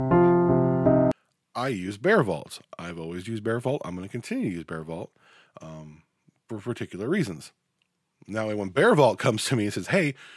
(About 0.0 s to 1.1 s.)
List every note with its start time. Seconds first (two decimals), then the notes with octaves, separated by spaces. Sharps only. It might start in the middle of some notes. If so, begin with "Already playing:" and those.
Already playing: C3
0.11 F3 F4
0.49 C3
0.86 C3 D#4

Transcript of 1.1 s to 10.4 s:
I use Bear Vault. I've always used Bear Vault. I'm going to continue to use Bear Vault um, for particular reasons. Now, when Bear Vault comes to me and says, "Hey,